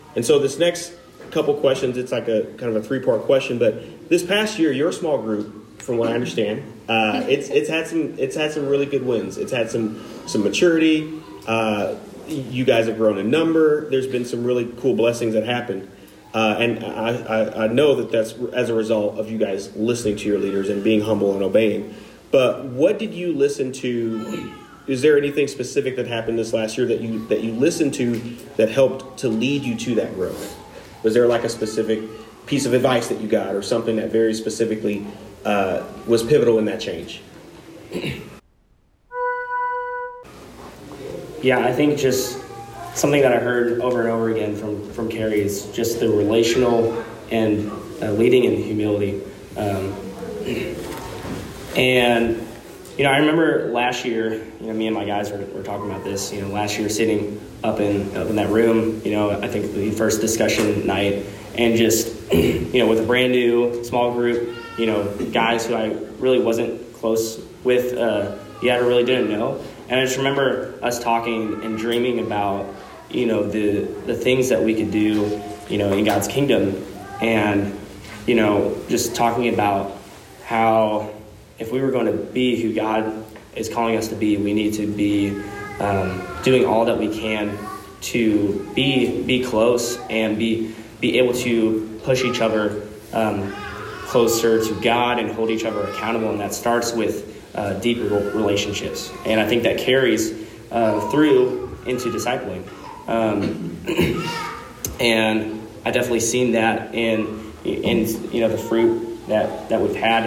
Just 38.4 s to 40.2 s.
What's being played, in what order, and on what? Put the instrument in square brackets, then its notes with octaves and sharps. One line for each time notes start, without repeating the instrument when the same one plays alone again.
[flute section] B4 B5 F#6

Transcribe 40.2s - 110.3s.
Yeah, I think just something that I heard over and over again from from Carrie is just the relational and uh, leading in humility. Um, and you know, I remember last year, you know, me and my guys were, were talking about this. You know, last year sitting up in up in that room, you know, I think the first discussion night, and just you know, with a brand new small group, you know, guys who I really wasn't close with, uh, yet I really didn't know, and I just remember us talking and dreaming about, you know, the the things that we could do, you know, in God's kingdom, and you know, just talking about how if we were going to be who God is calling us to be, we need to be um, doing all that we can to be be close and be be able to push each other um, closer to God and hold each other accountable. And that starts with uh, deeper relationships. And I think that carries uh, through into discipling. Um, and I definitely seen that in in you know the fruit that that we've had